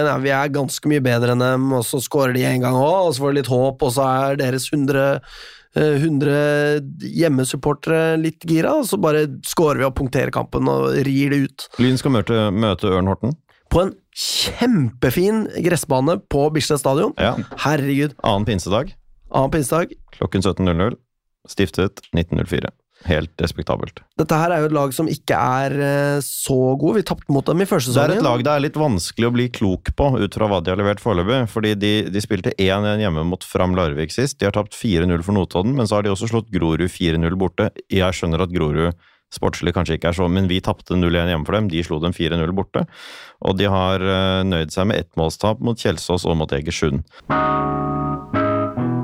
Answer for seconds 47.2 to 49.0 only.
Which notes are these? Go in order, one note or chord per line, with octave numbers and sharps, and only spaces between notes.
D2 G#3 C#4 D#4 F#4 G#4
G#2 C#4 E4 G#4 D#5 E5
B2 D#3 E3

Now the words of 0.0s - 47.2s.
Ja, Vi er ganske mye bedre enn dem, og så skårer de en gang òg, og så får de litt håp, og så er deres 100, eh, 100 hjemmesupportere litt gira, og så bare skårer vi og punkterer kampen og rir det ut. Lyn skal møte, møte Ørn Horten. På en kjempefin gressbane på Bislett stadion. Ja. Herregud. Annen pinsedag Annen pinsedag. klokken 17.00. Stiftet 1904. Helt respektabelt. Dette her er jo et lag som ikke er eh, så god. Vi tapte mot dem i første Det er et lag det er litt vanskelig å bli klok på ut fra hva de har levert foreløpig. Fordi de, de spilte 1-1 hjemme mot Fram Larvik sist. De har tapt 4-0 for Notodden, men så har de også slått Grorud 4-0 borte. Jeg skjønner at Grorud sportslig kanskje ikke er så, men vi tapte 0-1 hjemme for dem. De slo dem 4-0 borte. Og de har eh, nøyd seg med ettmålstap mot Kjelsås og mot Egersund.